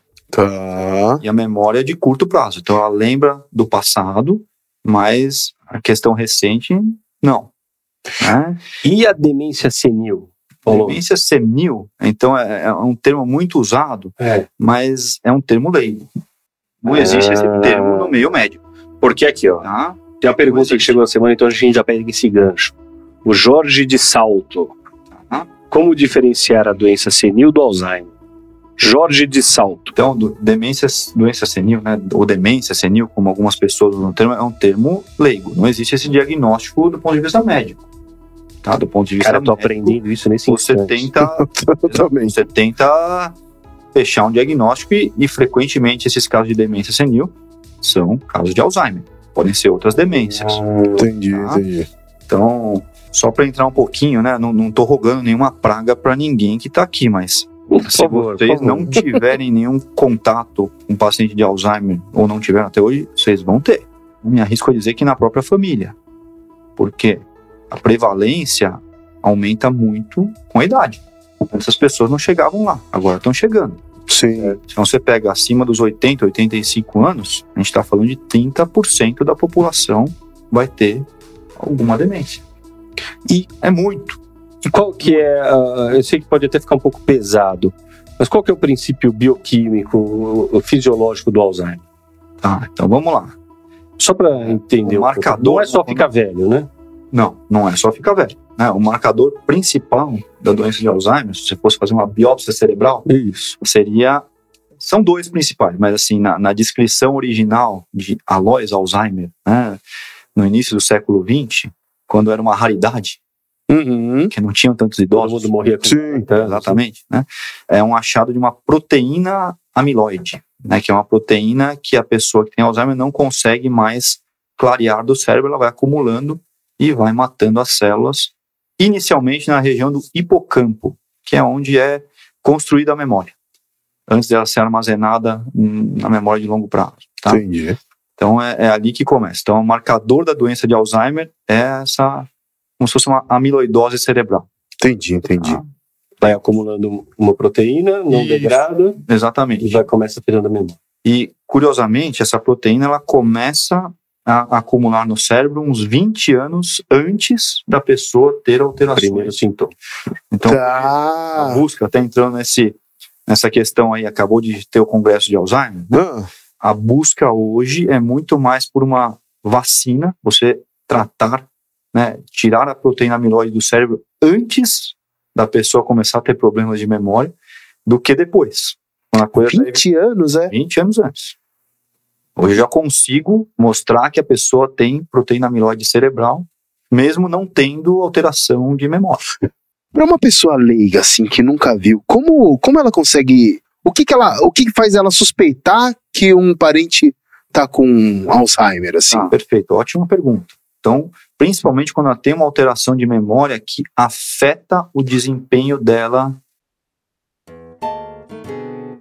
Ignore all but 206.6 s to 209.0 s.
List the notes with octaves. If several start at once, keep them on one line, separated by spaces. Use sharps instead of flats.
E2
D2 A#3 G#4 D#5 A5
D#3 A3
B2 D3 B3 C4 G#4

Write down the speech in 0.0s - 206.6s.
Tá. E a memória é de curto prazo. Então ela lembra do passado, mas a questão recente, não. Né? E a demência senil? Paulo? Demência senil, então, é, é, um termo muito usado, é. mas é um termo leigo. Não existe esse ah. termo no meio médico. Porque aqui, ó, tá? tem uma pergunta que chegou na semana, então a gente já pega esse gancho. O Jorge de Salto como diferenciar a doença senil do Alzheimer? Jorge de Salto. Então, do, demência, doença senil, né, ou demência senil, como algumas pessoas usam o termo, é um termo leigo. Não existe esse diagnóstico do ponto de vista médico. Tá? Do ponto de vista Cara, eu tô médico, aprendendo isso nesse você instante. tenta Você tenta fechar um diagnóstico e, e, frequentemente esses casos de demência senil são casos de Alzheimer. Podem ser outras demências. Ah, entendi, tá? entendi. Então, só para entrar um pouquinho, né? Não, não tô rogando nenhuma praga para ninguém que tá aqui, mas por se favor, vocês não tiverem nenhum contato com paciente de Alzheimer ou não tiveram até hoje, vocês vão ter. Me arrisco a dizer que na própria família. Porque a prevalência aumenta muito com a idade. Essas pessoas não chegavam lá, agora estão chegando. Sim. Então você pega acima dos 80, 85 anos, a gente está falando de 30% da população vai ter alguma demência. E é muito. E qual que é, uh, eu sei que pode até ficar um pouco pesado, mas qual que é o princípio bioquímico, fisiológico do Alzheimer? Tá, então vamos lá. Só para entender. O marcador. não é só ficar velho, né? Não, não é só ficar velho. Né? O marcador principal da doença de Alzheimer, se você fosse fazer uma biópsia cerebral, Isso. seria. São dois principais, mas assim, na, na descrição original de Alois Alzheimer, né, no início do século XX, quando era uma raridade, uhum. que não tinham tantos idosos. Todo mundo morria com Sim. Exatamente. Né? É um achado de uma proteína amiloide, né? que é uma proteína que a pessoa que tem Alzheimer não consegue mais clarear do cérebro, ela vai acumulando e vai matando as células, inicialmente na região do hipocampo, que é onde é construída a memória, antes dela ser armazenada na memória de longo prazo. Tá? Entendi. Então é, é, ali que começa. Então o marcador da doença de Alzheimer é essa, como se fosse uma amiloidose cerebral. Entendi, entendi. Ah. Vai acumulando uma proteína, não Isso. degrada. Exatamente. E vai começa tirando a memória. E curiosamente, essa proteína ela começa a acumular no cérebro uns 20 anos antes da pessoa ter alterações. Primeiro sintoma. Então, tá. a busca, até entrando nesse, nessa questão aí, acabou de ter o congresso de Alzheimer, né? ah a busca hoje é muito mais por uma vacina, você tratar, né, tirar a proteína amiloide do cérebro antes da pessoa começar a ter problemas de memória, do que depois. Uma coisa 20 deve... anos, é? 20 anos antes. Hoje eu já consigo mostrar que a pessoa tem proteína amiloide cerebral, mesmo não tendo alteração de memória. Para uma pessoa leiga, assim, que nunca viu, como, como ela consegue o que, que ela, o que, que faz ela suspeitar que um parente tá com Alzheimer, assim? Ah, perfeito, ótima pergunta. Então, principalmente quando ela tem uma alteração de memória que afeta o desempenho dela